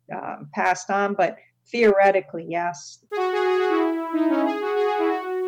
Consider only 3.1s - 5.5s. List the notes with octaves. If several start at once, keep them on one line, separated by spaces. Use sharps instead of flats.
G#4
F#4
G#4
G#4
F#4
E4
D#4
C#4
G#4
F#4
G#4
F#4
E4
F#4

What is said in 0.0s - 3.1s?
um, passed on, but theoretically, yes.